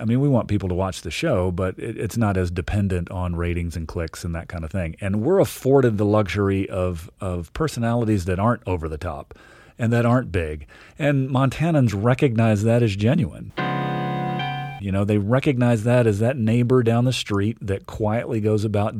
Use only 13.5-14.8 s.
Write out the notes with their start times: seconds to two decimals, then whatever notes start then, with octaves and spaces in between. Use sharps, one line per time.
13.58 C#3 F3 G#3 B3 D4 C6 G6
14.39 B3 G5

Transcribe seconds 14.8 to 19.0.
You know, they recognize that as that neighbor down the street that quietly goes about